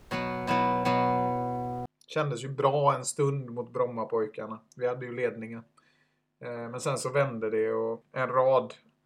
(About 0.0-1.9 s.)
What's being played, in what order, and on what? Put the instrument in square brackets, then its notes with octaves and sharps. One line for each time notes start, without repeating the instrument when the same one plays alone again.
[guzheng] B2 F#3 B3
B2 F#3 B3 E4
B2 F#3 B3